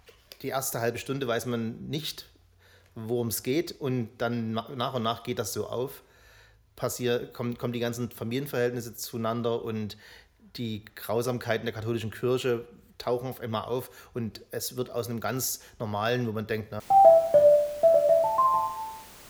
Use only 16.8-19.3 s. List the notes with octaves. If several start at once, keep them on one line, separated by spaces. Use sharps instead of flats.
G5
E5
D5
E5
D5
E5
A5
C6
A5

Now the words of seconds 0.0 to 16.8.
die erste halbe Stunde weiß man nicht, worum es geht und dann nach und nach geht das so auf passiert, kommen, kommen die ganzen Familienverhältnisse zueinander und die Grausamkeiten der katholischen Kirche tauchen auf einmal auf und es wird aus einem ganz normalen, wo man denkt, na,